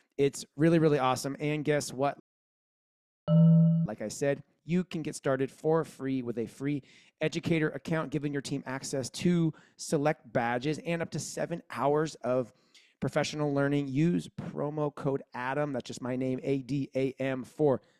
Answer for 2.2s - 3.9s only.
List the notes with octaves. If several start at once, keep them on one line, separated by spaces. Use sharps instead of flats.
E3